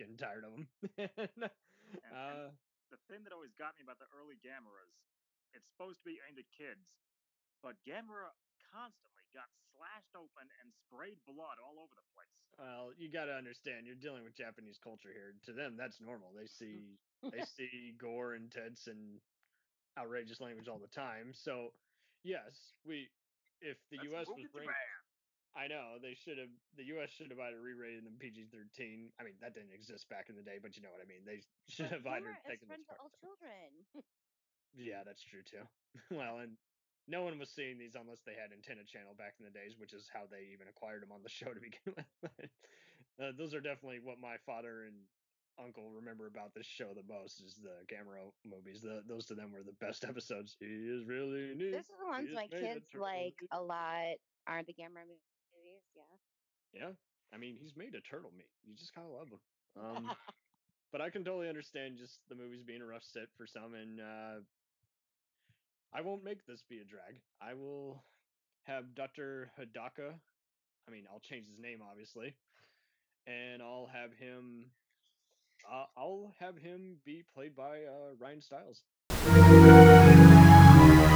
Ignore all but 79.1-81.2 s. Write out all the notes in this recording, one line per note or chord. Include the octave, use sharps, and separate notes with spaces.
F#2 E3 A#4
F#5
F#2 C#3 E3 G#5
G#5
D#2 D#3 B5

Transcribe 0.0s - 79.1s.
getting tired of them. uh, The thing that always got me about the early Gameras, it's supposed to be aimed at kids, but Gamera constantly got slashed open and sprayed blood all over the place. Well, you got to understand, you're dealing with Japanese culture here. To them, that's normal. They see they see gore and tits and outrageous language all the time. So, yes, we if the Let's was to ranked, Japan. I know they should have. The U.S. should have either re-rated them PG-13. I mean, that didn't exist back in the day, but you know what I mean. They should But have either humor is taken friend this to part. all children. Yeah, that's true too. well, and no one was seeing these unless they had Antenna Channel back in the days, which is how they even acquired them on the show to begin with. Uh, those are definitely what my father and uncle remember about this show the most is the Gamera movies. The, those to them were the best episodes. He is really neat. This is the ones my is made of kids turtle like a lot. Are the Gamera movies? Yeah. Yeah, I mean he's made a turtle meat. You just kind of love him. Um, but I can totally understand just the movies being a rough sit for some, and uh, I won't make this be a drag. I will have Dr. Hidaka. I mean, I'll change his name obviously, and I'll have him. Uh, I'll have him be played by uh, Ryan Stiles.